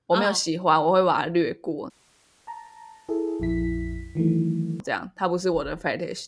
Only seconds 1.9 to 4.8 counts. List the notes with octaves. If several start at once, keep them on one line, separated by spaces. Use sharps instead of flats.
A5 A#5
E4 G#4 A4
A#1 F2 E4 B6
D#3 E3 F#3 A3